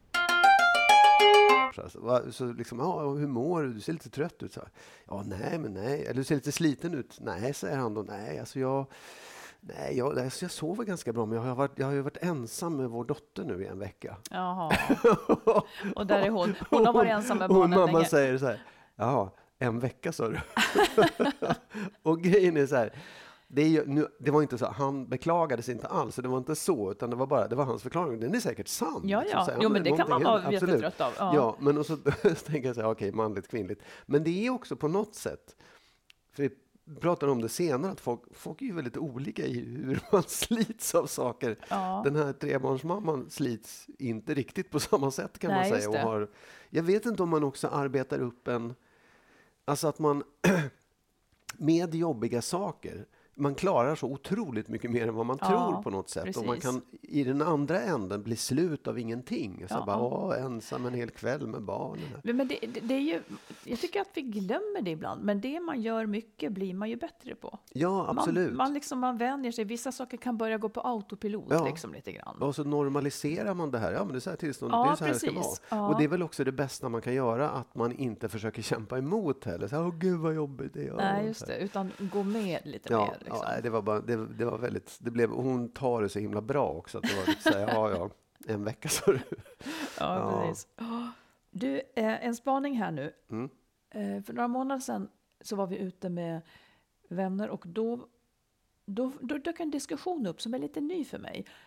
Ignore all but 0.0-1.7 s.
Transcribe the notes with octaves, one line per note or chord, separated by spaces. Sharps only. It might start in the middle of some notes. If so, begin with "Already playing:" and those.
F4
F4
G5
F5
D5
G#5
D5
G#4
D5
C4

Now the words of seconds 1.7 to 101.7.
Så, här. så, liksom, ja, hur mår du? Du ser lite trött ut. Så här. Ja, nej, men nej. Eller du ser lite sliten ut. Nej, säger han då. Nej, alltså jag... Nej, jag, alltså jag sover ganska bra, men jag har, varit, jag har ju varit ensam med vår dotter nu i en vecka. Jaha. Och där är hon. Hon har varit ensam med barnen mamma länge. säger så här, jaha, en vecka sa du? och grejen är så här, det, ju, nu, det var inte så, han beklagade sig inte alls, det var inte så, utan det var bara, det var hans förklaring. Den är säkert sann. Ja, liksom, ja. här, Jo, men det kan man vara. Absolut. jättetrött av. Ja. Ja, men och så, så tänker jag så här, okej, manligt, kvinnligt. Men det är också på något sätt, för vi pratade om det senare, att folk, folk är ju väldigt olika i hur man slits av saker. Ja. Den här trebarnsmamman slits inte riktigt på samma sätt kan Nej, man säga. Och har, jag vet inte om man också arbetar upp en... Alltså att man med jobbiga saker man klarar så otroligt mycket mer än vad man Ja, tror på något sätt. Och man precis. kan i den andra änden bli slut av ingenting. Så Ja. bara, åh, ensam en hel kväll med barnen. här." Men det, det, är ju, jag tycker att vi glömmer det ibland, men det man gör mycket blir man ju bättre på. Ja, absolut. Man, man, liksom, man vänjer sig, vissa saker kan börja gå på autopilot Ja. liksom, lite grann. Och så normaliserar man det här. Ja, men det är så här tillstånd. Ja, det är så här det ska precis. vara. Ja. Och det är väl också det bästa man kan göra, att man inte försöker kämpa emot heller. Så här, Åh, gud vad jobbigt det är. Nej, just det, utan gå med lite Ja, mer. Liksom. ja, det var bara, det, det var väldigt, det blev, hon tar det så himla bra också. Att det var lite så här, ja, ja, en vecka sa du. Ja, precis. Du, eh, en spaning här nu. Mm. Eh, för några månader sedan så var vi ute med vänner och då, då, då dök en diskussion upp som är lite ny för mig.